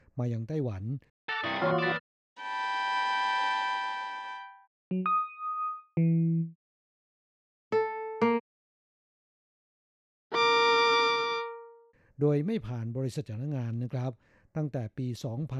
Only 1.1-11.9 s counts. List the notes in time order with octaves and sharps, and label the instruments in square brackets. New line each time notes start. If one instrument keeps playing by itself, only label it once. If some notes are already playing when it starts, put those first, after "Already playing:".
[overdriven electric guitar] A4 [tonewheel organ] F#5 A#5 D6 [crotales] A6
[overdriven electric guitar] G2 C3 [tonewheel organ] E4 C#6 [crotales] D#6
[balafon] E3 A#3 C#5 [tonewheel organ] F4 F#4 [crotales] F6
[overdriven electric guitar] B4 D5 [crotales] A6 E7
[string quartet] G5 A5 B5
[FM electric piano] F#3
D#6
E3
[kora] A4
A#3
[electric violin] A#4 D6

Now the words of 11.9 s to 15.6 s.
โดยไม่ผ่านบริษัทจ้างงานนะครับตั้งแต่ปี